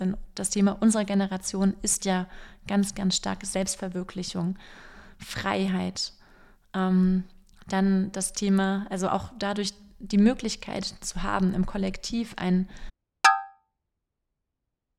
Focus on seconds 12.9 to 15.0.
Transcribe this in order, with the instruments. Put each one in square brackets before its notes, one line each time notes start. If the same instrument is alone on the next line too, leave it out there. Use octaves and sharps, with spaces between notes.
[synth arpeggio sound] G5 A5 D#6 E6 G6 G#6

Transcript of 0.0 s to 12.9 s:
Denn das Thema unserer Generation ist ja ganz, ganz stark Selbstverwirklichung, Freiheit. Ähm, dann das Thema, also auch dadurch die Möglichkeit zu haben, im Kollektiv ein